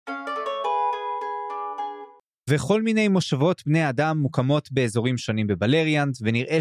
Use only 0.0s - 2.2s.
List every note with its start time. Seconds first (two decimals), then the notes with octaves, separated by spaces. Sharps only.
0.07 C#4 F5
0.27 D5
0.36 A3
0.46 C#5
0.64 G#4 B4
0.93 G#4
1.21 G#4
1.50 D4
1.78 G#4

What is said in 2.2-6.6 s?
וכל מיני מושבות בני אדם מוקמות באזורים שונים בבלריאנט, ונראה